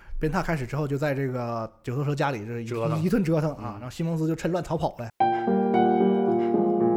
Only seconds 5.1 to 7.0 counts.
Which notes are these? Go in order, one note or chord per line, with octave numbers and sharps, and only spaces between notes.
A#2 G5
G3 A#3
A#2 F#5
G3 A#3
A#2
F3 G#3
A#2